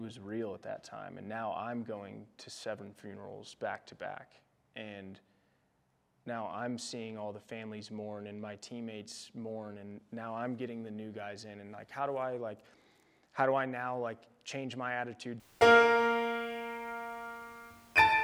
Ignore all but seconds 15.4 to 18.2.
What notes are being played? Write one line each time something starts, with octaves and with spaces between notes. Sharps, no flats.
A#3 A#4 F5
A5 A6 D7 D#7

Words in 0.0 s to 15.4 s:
was real at that time. And now I'm going to seven funerals back to back. And now I'm seeing all the families mourn and my teammates mourn. And now I'm getting the new guys in. And like, how do I, like, how do I now, like, change my attitude